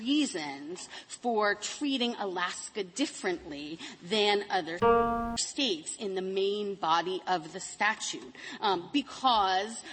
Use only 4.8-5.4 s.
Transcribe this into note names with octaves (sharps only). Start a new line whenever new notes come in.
A#3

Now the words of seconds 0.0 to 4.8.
reasons for treating Alaska differently than other